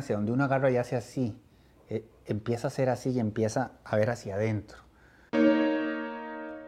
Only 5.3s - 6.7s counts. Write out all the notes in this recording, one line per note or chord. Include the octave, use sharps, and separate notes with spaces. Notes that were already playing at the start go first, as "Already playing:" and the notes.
A#3 D#4 C#5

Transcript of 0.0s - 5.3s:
hacia donde uno agarra y hace así. Eh, empieza a ser así y empieza a ver hacia adentro.